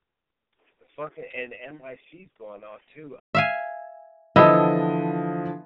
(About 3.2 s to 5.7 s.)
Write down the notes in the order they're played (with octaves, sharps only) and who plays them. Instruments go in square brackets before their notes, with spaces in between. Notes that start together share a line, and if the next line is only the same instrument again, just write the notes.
[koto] E5 F5 G#5
[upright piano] D3 E3 F3 [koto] B3 [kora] E4 A4 [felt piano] D#5 D#6